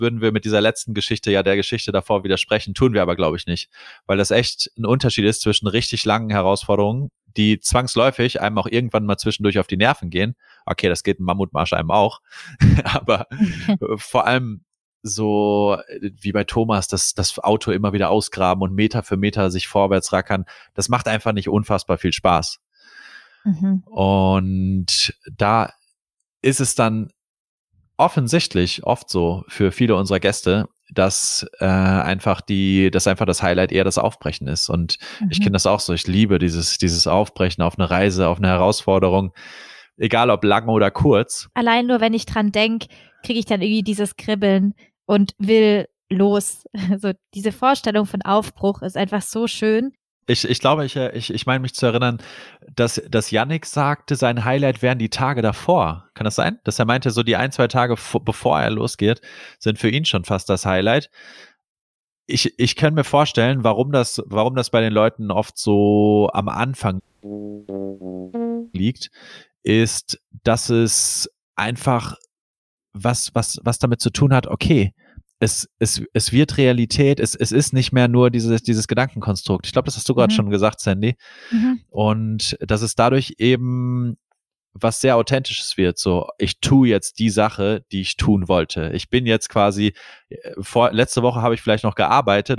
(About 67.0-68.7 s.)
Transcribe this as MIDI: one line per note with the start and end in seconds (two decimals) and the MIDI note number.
67.24 67.56 44
67.69 67.90 43
68.01 68.24 42
68.34 68.60 58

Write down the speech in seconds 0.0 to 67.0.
würden wir mit dieser letzten Geschichte ja der Geschichte davor widersprechen. Tun wir aber, glaube ich, nicht. Weil das echt ein Unterschied ist zwischen richtig langen Herausforderungen, die zwangsläufig einem auch irgendwann mal zwischendurch auf die Nerven gehen. Okay, das geht ein Mammutmarsch einem auch. aber vor allem so äh, wie bei Thomas, das, das Auto immer wieder ausgraben und Meter für Meter sich vorwärts rackern, das macht einfach nicht unfassbar viel Spaß. Mhm. Und da ist es dann offensichtlich oft so für viele unserer Gäste, dass äh, einfach die, dass einfach das Highlight eher das Aufbrechen ist. Und mhm. ich kenne das auch so. Ich liebe dieses, dieses Aufbrechen auf eine Reise, auf eine Herausforderung, egal ob lang oder kurz. Allein nur, wenn ich dran denke, kriege ich dann irgendwie dieses Kribbeln und will los. Also diese Vorstellung von Aufbruch ist einfach so schön. Ich, ich glaube, ich, äh, ich, ich meine mich zu erinnern, dass, dass Yannick sagte, sein Highlight wären die Tage davor. Kann das sein? Dass er meinte, so die ein, zwei Tage bevor er losgeht, sind für ihn schon fast das Highlight. Ich, ich kann mir vorstellen, warum das, warum das bei den Leuten oft so am Anfang